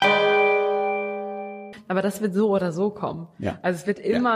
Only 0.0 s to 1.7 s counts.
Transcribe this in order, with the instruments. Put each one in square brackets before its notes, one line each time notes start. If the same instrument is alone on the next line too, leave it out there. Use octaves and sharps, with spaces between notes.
[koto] G#3 B4 [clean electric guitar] D5 G5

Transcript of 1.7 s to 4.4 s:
aber das wird so oder so kommen. Ja. Also es wird immer ja.